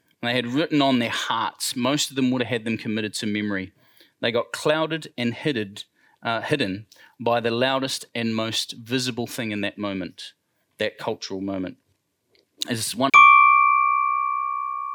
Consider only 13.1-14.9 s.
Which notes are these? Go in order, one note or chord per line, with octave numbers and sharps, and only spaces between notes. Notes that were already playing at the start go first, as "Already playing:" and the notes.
C#6 D6 D7